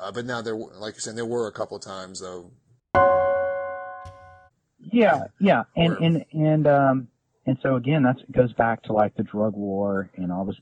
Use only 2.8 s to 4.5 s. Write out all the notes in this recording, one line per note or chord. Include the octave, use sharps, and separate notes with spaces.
C#5 F#5 C6 F#6